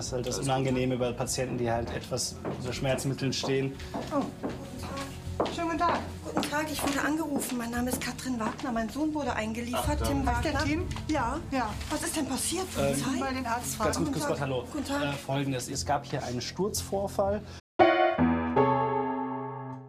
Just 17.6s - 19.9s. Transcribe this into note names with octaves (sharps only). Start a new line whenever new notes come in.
E4 F4 C#5 D#5 F#5
E2
C3 G#4 A4 C#5